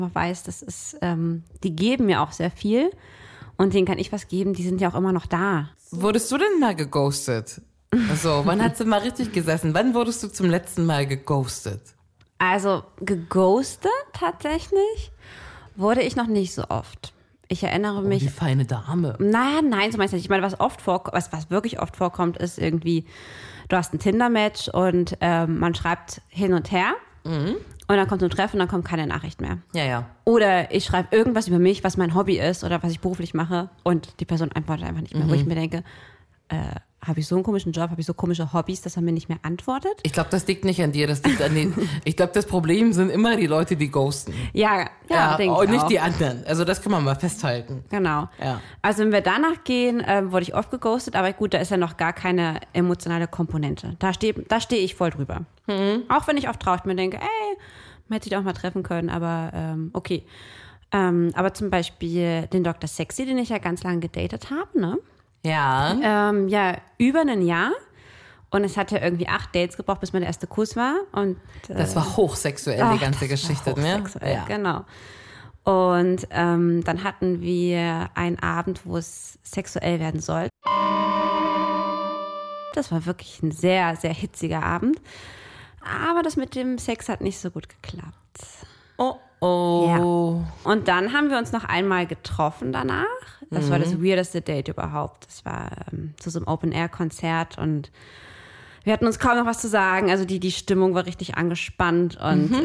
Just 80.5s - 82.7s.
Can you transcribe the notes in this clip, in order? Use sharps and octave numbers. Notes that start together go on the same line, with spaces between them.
G3 G#3 D#4 D5 B5 C6